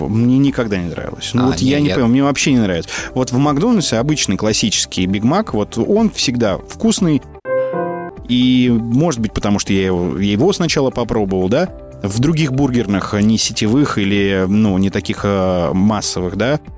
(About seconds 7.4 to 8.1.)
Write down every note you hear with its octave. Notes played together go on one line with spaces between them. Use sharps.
C3 C5
F3 B4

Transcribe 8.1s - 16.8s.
и может быть потому, что я его, сначала попробовал, да, в других бургерных, не сетевых или, ну, не таких э, массовых, да,